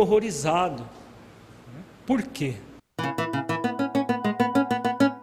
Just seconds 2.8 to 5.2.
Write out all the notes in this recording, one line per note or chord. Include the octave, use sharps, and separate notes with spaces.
E3
C#3
E3
C#3
E3
B3
C#4
C#4
B3
G#3
B3
C#4
B3
B3
C#4